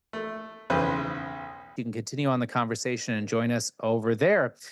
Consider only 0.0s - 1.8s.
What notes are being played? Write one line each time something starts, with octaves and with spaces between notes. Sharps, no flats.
A3
B1 E2 C#3 B4 C5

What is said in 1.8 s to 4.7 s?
You can continue on the conversation and join us over there.